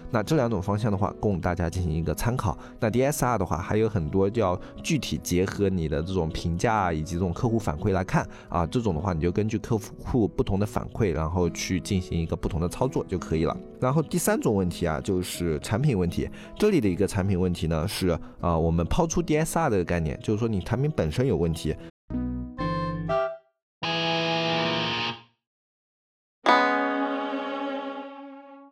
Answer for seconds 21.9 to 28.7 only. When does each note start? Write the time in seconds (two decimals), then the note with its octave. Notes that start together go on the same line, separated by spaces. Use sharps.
22.10 B1 B3 D#4
22.58 G1 D3 E3 C5 A6
23.09 G4 E5 F6
23.84 A#2 E3 G#4
26.46 G#3 B3 C#4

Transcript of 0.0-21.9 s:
那这两种方向的话，供大家进行。一个参考，那 DSR 的话还有很多，就要具体结合你的这种评价以及这种客户反馈来看啊。这种的话，你就根据客户不同的反馈，然后去进行一个不同的操作就可以了。然后第三种问题啊，就是产品问题。这里的一个产品问题呢，是啊，我们抛出 DSR 的概念，就是说你产品本身有问题，